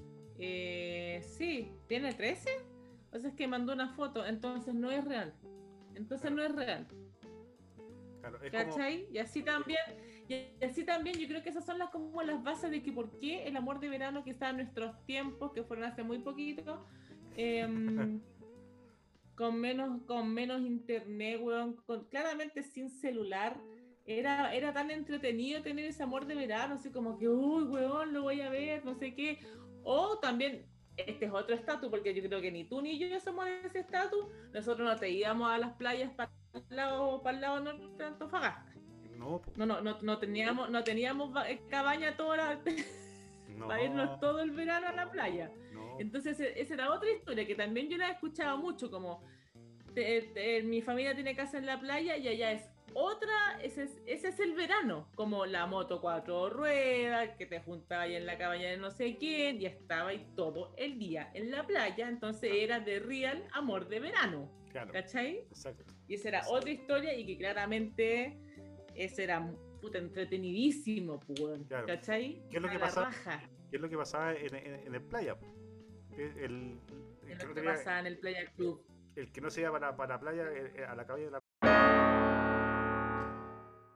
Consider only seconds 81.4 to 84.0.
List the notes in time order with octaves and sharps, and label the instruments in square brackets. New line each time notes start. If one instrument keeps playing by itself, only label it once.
[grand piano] D1 A2 C#4 D#5